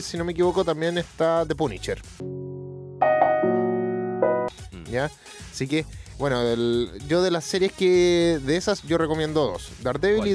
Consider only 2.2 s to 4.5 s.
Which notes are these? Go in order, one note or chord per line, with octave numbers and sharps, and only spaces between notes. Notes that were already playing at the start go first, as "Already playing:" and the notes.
Already playing: F#2 C#3 F#3
D#5 F#5
D#5 F#5
A#2 F#3
B4 D#5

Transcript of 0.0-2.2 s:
si no me equivoco, también está The Punisher.